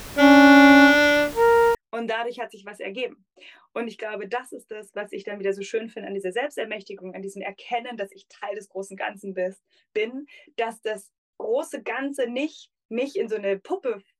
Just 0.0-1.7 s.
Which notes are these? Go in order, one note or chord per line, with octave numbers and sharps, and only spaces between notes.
C#4 D4
A#4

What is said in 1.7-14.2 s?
und dadurch hat sich was ergeben. Und ich glaube, das ist das, was ich dann wieder so schön finde an dieser Selbstermächtigung, an diesem Erkennen, dass ich Teil des großen Ganzen bin, dass das große Ganze nicht mich in so eine Puppe